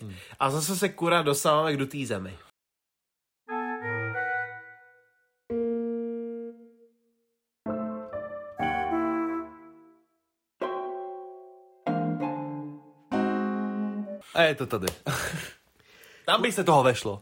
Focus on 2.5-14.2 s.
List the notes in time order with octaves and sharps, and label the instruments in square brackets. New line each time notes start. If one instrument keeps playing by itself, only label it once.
[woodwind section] B3 A4 G#5 A5
A2 A#4
B4 F#5
[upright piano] A#3
[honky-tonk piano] A3 C5 E6
D5
[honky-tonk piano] D#2 F#7 [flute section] F#5 G5 G#6
[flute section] E4
[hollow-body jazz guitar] F#4 C5 C#5 E5 G5 C6
E3 G#3 A#3 D4 C5 F5
D3 C5 G#5 A5
[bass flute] G#3 [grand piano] C4 D#4 F#4
[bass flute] D5